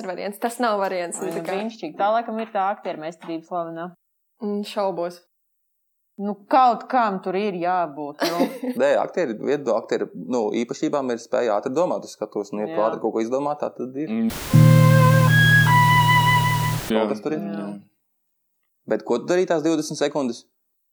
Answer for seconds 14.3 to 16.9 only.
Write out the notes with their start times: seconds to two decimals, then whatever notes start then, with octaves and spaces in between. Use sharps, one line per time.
14.53 A#2 D#3 C5
15.30 G#6
15.71 B5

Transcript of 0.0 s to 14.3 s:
ir variants, tas nav variants. Tā kā brīnišķīgi. Tā laikam ir tā aktieru meistarība slavenā. mm, šaubos. Nu, kaut kam tur ir jābūt. Nu. Nē, aktieri, viena no aktieru nu, īpašībām ir spēja ātri domāt uz skatuves. Un, ja tu ātri kaut ko izdomā, tā tad ir Jā.